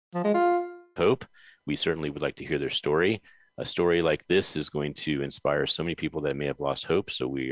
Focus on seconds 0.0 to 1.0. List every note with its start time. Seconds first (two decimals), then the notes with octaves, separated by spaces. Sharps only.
0.14 F3
0.24 G#3
0.34 F4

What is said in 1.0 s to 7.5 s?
hope, we certainly would like to hear their story. A story like this is going to inspire so many people that may have lost hope. So we